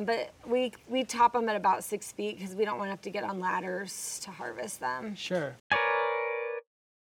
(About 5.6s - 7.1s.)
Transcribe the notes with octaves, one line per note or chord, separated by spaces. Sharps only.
A#4 B4 C#5 D5 G#5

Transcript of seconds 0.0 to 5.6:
but we we top them at about six feet because we don't want to have to get on ladders to harvest them. Sure.